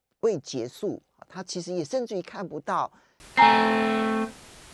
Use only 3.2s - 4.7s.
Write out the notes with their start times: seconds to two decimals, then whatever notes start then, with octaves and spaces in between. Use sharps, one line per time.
3.37 A3 C4 G#5 A#5 C7